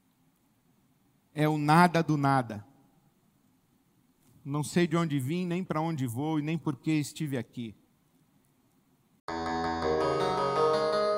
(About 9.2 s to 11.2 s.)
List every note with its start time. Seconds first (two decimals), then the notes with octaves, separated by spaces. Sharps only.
9.28 E2
9.46 E2
9.64 E2
9.82 D#2
10.01 C#3
10.20 F#3
10.38 C#3
10.56 D#3
10.74 G#3
10.93 G#3